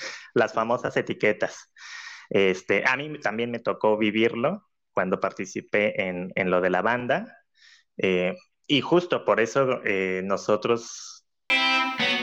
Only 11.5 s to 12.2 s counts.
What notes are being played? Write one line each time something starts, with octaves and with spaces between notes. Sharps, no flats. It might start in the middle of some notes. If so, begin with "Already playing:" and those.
Already playing: C4 E4
F#3 B3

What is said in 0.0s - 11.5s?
las famosas etiquetas. Este, a mí también me tocó vivirlo cuando participé en, en lo de la banda. Eh, y justo por eso eh, nosotros